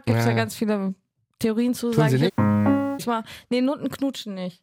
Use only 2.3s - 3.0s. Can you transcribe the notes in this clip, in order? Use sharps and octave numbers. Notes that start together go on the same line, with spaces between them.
G#2
C#4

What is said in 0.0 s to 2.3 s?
Gibt's ja, Mhm. Ja. ganz viele Theorien zu, sage ich nicht?